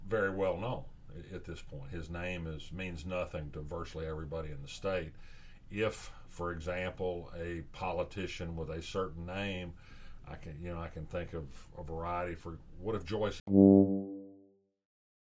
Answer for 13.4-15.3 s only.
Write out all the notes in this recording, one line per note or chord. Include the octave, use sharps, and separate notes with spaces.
G2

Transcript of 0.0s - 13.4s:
very well known at this point. His name is means nothing to virtually everybody in the state. If, for example, a politician with a certain name, I can you know I can think of a variety. For what if Joyce